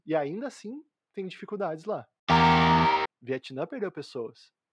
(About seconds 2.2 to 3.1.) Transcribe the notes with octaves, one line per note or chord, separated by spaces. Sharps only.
E2 G4 A#4 A#5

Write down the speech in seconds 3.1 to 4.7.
Vietnã perdeu pessoas.